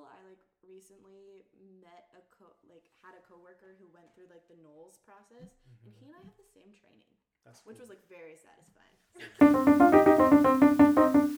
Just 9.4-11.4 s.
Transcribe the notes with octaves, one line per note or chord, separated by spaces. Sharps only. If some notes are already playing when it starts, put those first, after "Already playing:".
D4
C4
D4
D4 F4
D#4 G4
D#4 G4
C4 D#4
D4
C4
D4
D4
C4 D#4
D4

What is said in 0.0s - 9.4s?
I like recently met a co like had a coworker who went through like the NOLS process, and he and I have the same training, That's which cool. was like very satisfying.